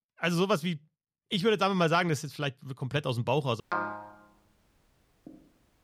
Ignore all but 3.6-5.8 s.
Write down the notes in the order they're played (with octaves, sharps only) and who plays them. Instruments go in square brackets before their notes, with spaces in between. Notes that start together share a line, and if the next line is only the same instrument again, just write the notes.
[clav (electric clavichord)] G#2 F3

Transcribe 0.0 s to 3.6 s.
also sowas wie, ich würde jetzt einfach mal sagen, das ist jetzt vielleicht komplett aus dem Bauch raus,